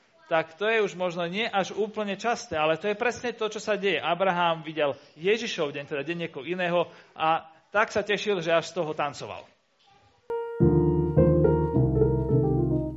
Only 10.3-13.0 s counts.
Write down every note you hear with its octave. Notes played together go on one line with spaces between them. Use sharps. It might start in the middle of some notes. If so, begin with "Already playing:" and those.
Already playing: A#4
D#2 D3 F3
D#2 D3 F3 C5
A#4
C2 C3 D#3
A4
A#4
C2 C3 D#3 A4
G4
F4
D#4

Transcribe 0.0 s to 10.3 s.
tak to je už možno nie až úplne časté, ale to je presne to, čo sa deje. Abraham videl Ježišov deň, teda deň niekoho iného a tak sa tešil, že až z toho tancoval.